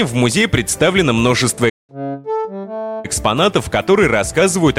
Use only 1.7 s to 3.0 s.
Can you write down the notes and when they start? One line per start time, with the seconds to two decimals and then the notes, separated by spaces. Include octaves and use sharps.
1.92 C#3
2.27 A4
2.48 G3
2.65 A3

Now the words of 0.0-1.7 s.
в музее представлено множество